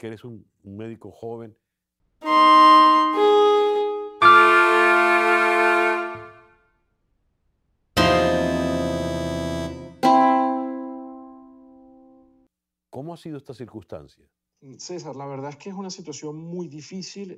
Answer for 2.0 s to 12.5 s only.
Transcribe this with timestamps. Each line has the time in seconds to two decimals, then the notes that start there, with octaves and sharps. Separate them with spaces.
2.24 D#4 C6
3.15 G#4
4.22 A3 F4 D6 F6
7.97 E2 C3 F3 A#3 D#4 E4 C6
10.03 C4 E4